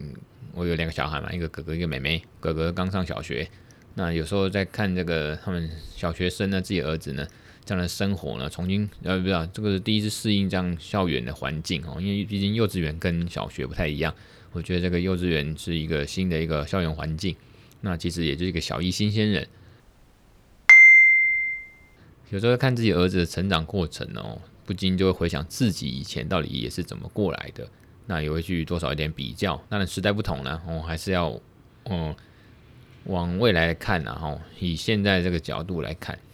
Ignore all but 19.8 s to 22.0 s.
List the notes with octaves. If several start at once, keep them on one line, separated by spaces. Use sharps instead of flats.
C7